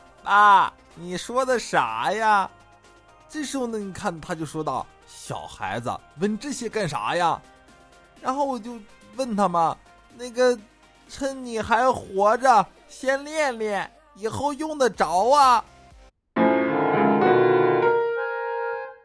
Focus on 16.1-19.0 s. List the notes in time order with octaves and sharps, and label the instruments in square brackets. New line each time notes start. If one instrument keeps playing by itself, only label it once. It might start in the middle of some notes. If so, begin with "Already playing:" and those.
[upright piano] F#2 A2 F3
[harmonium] D3 D#3 F4
[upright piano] C#2 F#2
B2 F#4
A#4
[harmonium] C5 G#5